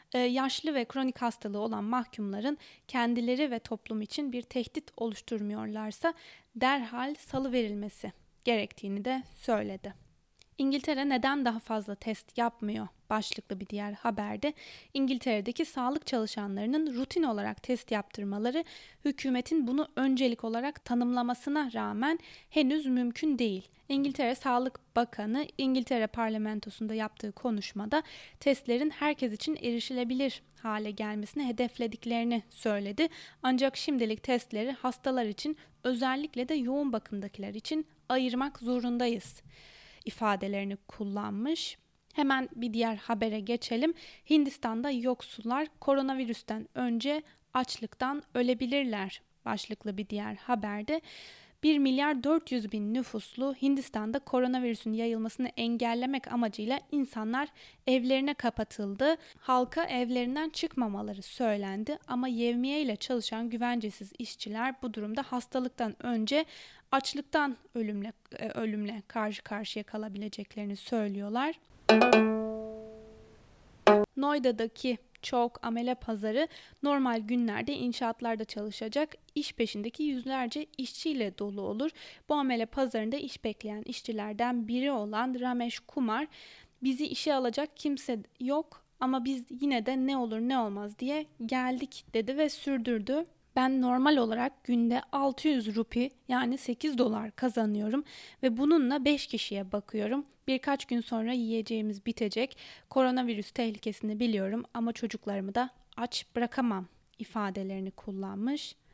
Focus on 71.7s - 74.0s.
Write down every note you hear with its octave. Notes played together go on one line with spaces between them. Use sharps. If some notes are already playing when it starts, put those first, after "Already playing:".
A3
B3
A3
G#3